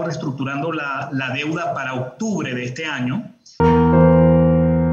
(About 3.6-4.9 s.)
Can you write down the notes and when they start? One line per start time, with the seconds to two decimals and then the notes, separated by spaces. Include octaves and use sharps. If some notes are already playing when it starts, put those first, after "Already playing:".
Already playing: E2 A#4
3.93 E3 C5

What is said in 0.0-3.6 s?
reestructurando la, la deuda para octubre de este año.